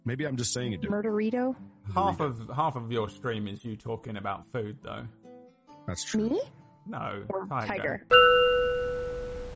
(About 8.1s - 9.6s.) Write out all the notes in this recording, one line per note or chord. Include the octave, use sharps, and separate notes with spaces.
B4 E6 F#6 F7